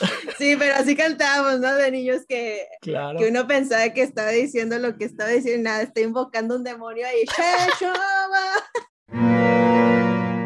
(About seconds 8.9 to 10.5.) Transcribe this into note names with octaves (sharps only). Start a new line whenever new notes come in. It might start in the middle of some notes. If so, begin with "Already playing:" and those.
A#2 F#3 A#3 B4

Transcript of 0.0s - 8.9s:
Sí, pero así cantábamos, ¿no? De niños que, Claro. que uno pensaba que estaba diciendo lo que estaba diciendo, nada, está invocando un demonio ahí.